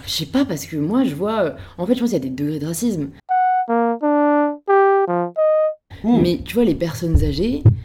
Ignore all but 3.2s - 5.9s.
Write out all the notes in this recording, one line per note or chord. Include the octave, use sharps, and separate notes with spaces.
F#5
A#3
D4
G4
F3
D#5